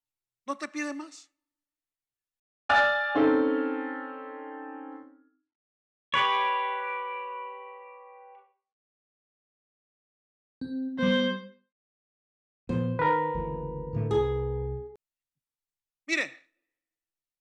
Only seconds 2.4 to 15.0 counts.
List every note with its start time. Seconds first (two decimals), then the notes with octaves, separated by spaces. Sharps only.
2.69 D5 G#5 E6 F6 A6
3.15 C4 C#4 D#4 A4
6.14 G4 B4 C#5
10.61 C4
10.99 G3 B3 C5
12.69 A#2 F3 B3 C5
12.99 D#3 A#4 B4
13.34 F#1 D2 E3
13.93 A2 D3 A3
14.11 C2 G#4